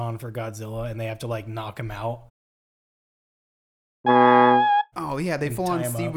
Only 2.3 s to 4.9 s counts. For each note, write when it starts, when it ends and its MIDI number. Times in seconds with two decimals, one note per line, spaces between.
4.06 4.58 47
4.06 4.81 80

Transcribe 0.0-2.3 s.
on for Godzilla and they have to like knock him out.